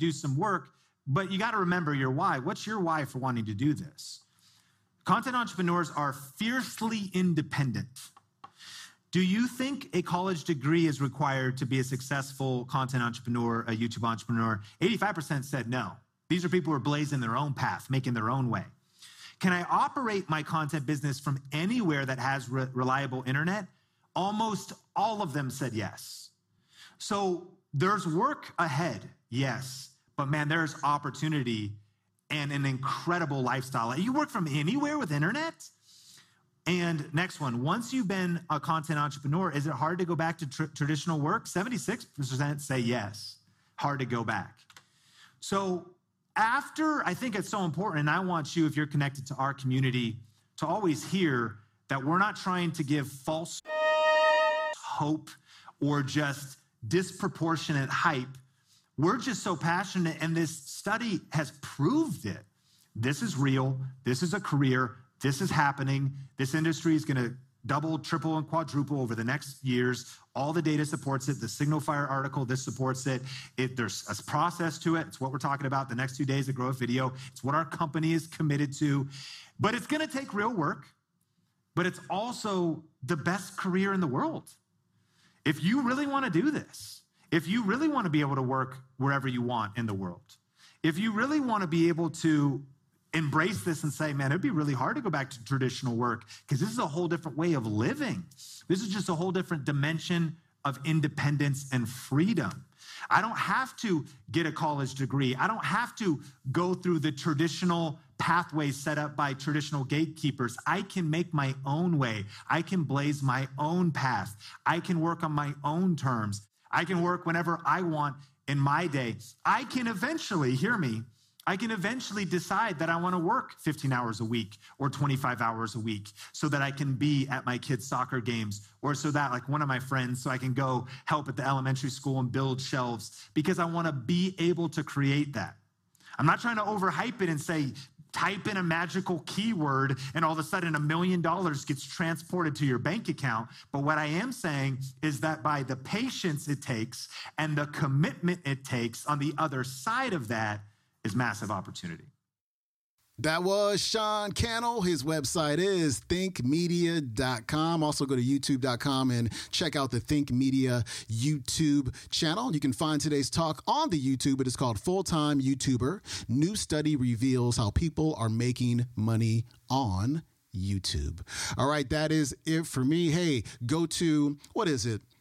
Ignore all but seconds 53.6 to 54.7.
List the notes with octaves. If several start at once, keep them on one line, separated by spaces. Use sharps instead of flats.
D#5 A#5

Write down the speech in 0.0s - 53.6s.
do some work, but you got to remember your why. What's your why for wanting to do this? Content entrepreneurs are fiercely independent. Do you think a college degree is required to be a successful content entrepreneur, a YouTube entrepreneur? 85% said no. These are people who are blazing their own path, making their own way. Can I operate my content business from anywhere that has re- reliable internet? Almost all of them said yes. So there's work ahead, yes, but man, there's opportunity and an incredible lifestyle. You work from anywhere with internet? And next one, once you've been a content entrepreneur, is it hard to go back to tr- traditional work? 76% say yes, hard to go back. So, after, I think it's so important, and I want you, if you're connected to our community, to always hear that we're not trying to give false